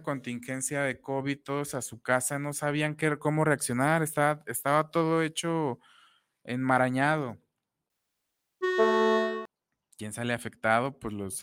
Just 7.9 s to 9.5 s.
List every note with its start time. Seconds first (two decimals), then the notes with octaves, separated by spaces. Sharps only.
8.63 F#4
8.79 A3